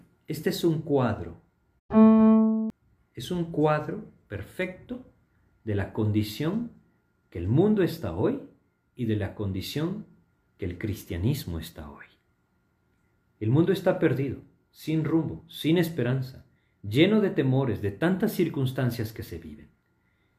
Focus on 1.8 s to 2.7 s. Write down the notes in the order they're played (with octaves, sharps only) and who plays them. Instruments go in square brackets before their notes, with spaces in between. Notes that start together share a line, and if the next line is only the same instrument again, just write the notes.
[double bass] A3